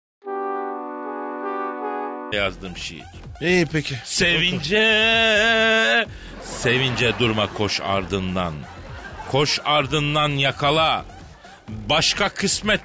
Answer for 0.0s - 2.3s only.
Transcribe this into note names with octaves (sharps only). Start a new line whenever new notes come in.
B3 D4 F#4 G4
G#4
G4
G#4